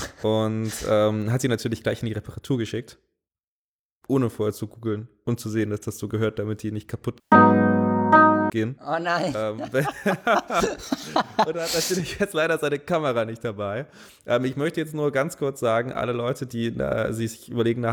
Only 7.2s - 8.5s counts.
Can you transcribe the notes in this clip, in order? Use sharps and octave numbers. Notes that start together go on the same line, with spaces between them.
G#2 F#3 B3 D#4 F#4
D#4